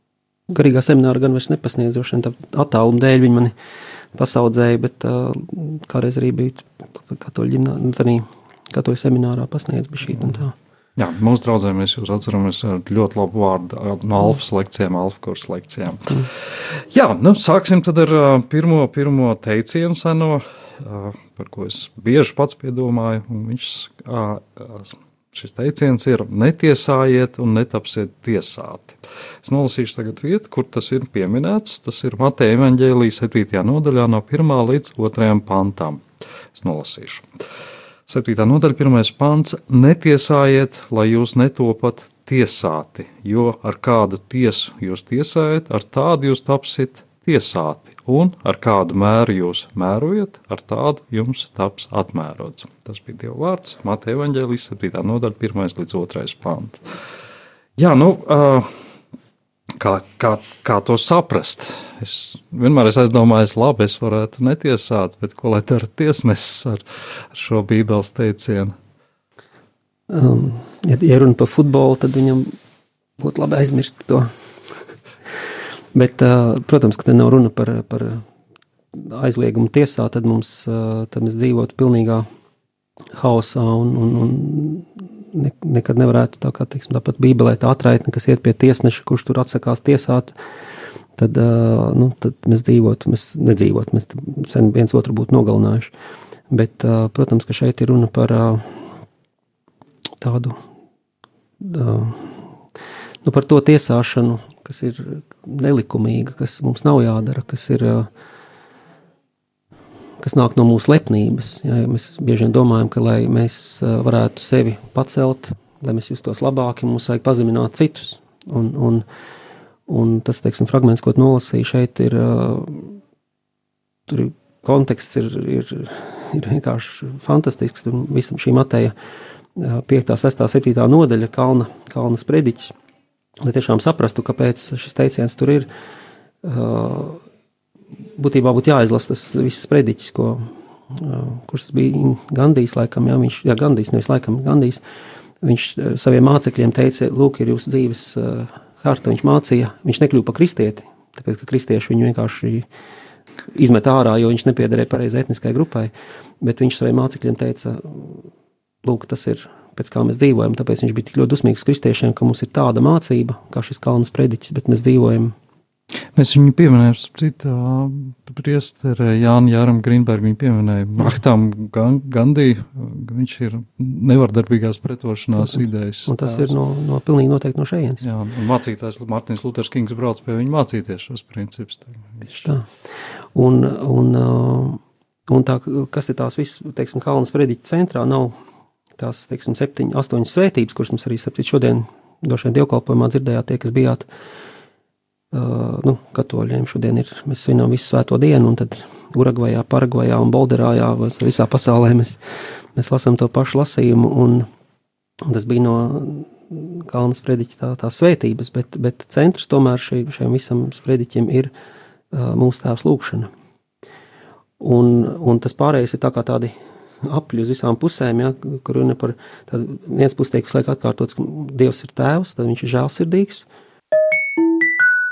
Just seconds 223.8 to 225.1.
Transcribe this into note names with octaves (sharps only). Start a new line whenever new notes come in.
D#5
C#7
E4
B6
F#6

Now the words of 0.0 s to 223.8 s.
garīgā semināra gan vairs nepasniedz, droši vien tā attāluma dēļ viņi mani pasaudzēja, bet uh, kādreiz arī bija katoļu ģimnā, katoļu seminārā pasniedz bija šī un tā. Jā, mūsu draugiem mēs jūs atceramies ar ļoti labu vārdu no alfas lekcijām, alfa kursu lekcijām. Mm. Jā, nu sāksim tad ar pirmo, pirmo teicienu seno, par ko es bieži pats piedomāju, un viņš Šis teiciens ir netiesājiet un netapsiet tiesāti. Es nolasīšu tagad vietu, kur tas ir pieminēts. Tas ir Mateja evaņģēlijas 7. nodaļā no 1. līdz 2. pantam. Es nolasīšu. 7. nodaļa, 1. pants- Netiesājiet, lai jūs netopat tiesāti, jo ar kādu tiesu jūs tiesājat, ar tādu jūs tapsiet tiesāti un ar kādu mēru jūs mērojat, ar tādu jums taps atmērots. Tas bija Dieva vārds, Mateja Evanģēlijas 7. nodaļa, 1 līdz 2 pants. Jā, nu, kā, kā, kā to saprast? Es vienmēr esmu aizdomājis, labi, es varētu netiesāt, bet ko lai dara tiesnesis ar, ar šo bībeles teicienu? Um, ja, ja runa par futbolu, tad viņam būtu labi aizmirst to Bet, protams, ka te nav runa par, par aizliegumu tiesā, tad, mums, tad mēs dzīvotu pilnīgā haosā un, un, un ne, nekad nevarētu tā kā, teiksim, tāpat bībelē tā atraitne, kas iet pie tiesneša, kurš tur atsakās tiesāt, tad, nu, tad mēs dzīvotu, mēs nedzīvotu, mēs sen viens otru būtu nogalinājuši. Bet, protams, ka šeit ir runa par tādu, nu, par to tiesāšanu, kas ir nelikumīga, kas mums nav jādara, kas ir. Kas nāk no mūsu lepnības. Ja, mēs bieži vien domājam, ka, lai mēs varētu sevi pacelt, lai mēs justos labāki, mums vajag pazemināt citus. Un, un, un tas, teiksim, fragments, ko nolasīju šeit, ir, tur ir konteksts ir, ir, ir vienkārši fantastisks. Tur visam šī Mateja 5, 6, 7 nodaļa, kalna, kalna sprediķis lai tiešām saprastu, kāpēc šis teiciens tur ir. Būtībā būtu jāizlasa tas viss sprediķis, ko, kurš tas bija Gandijs, laikam, jā, viņš, jā, Gandijs, nevis laikam Gandijs, viņš saviem mācekļiem teica, lūk, ir jūsu dzīves harta, viņš mācīja, viņš nekļuva par kristieti, tāpēc, ka kristieši viņu vienkārši izmet ārā, jo viņš nepiedarēja pareizai etniskai grupai, bet viņš saviem mācekļiem teica, lūk, tas ir pēc kā mēs dzīvojam. Tāpēc viņš bija tik ļoti dusmīgs kristiešiem, ka mums ir tāda mācība, kā šis kalns prediķis, bet mēs dzīvojam. Mēs viņu pieminējām, citu priesterē Jānu Jāram Grīnbergu, viņu pieminēja Mahtam Gandī, viņš ir nevardarbīgās pretošanās idejas. Un tas tās. ir no, no pilnīgi noteikti no šejienes. Jā, un mācītājs Martins Luters Kings brauc pie viņa mācīties šos principus. Tieši tā. Un, un, un tā, kas ir tās viss, teiksim, Kalnas prediķa centrā, nav tās, teiksim, septiņi, astoņas svētības, kuras mums arī, šodien, došajā dievkalpojumā dzirdējāt tie, kas bijāt, uh, nu, katoļiem šodien ir, mēs svinām visu svēto dienu, un tad Uragvajā, Paragvajā un Bolderājā, visā pasaulē mēs, mēs lasām to pašu lasījumu, un, un tas bija no Kalnas prediķa tā, tās svētības, bet, bet centrs tomēr šī, šiem visam sprediķim ir uh, mūsu tēvs lūkšana. Un, un tas pārējais ir tā kā tādi apļu uz visām pusēm, ja, kur runa par tādu viens visu laiku atkārtots, ka Dievs ir tēvs, tad viņš ir žēlsirdīgs,